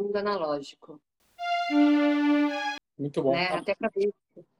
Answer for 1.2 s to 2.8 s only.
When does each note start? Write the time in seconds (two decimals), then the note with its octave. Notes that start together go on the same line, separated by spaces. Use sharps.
1.37 F5
1.69 D4
2.46 G#5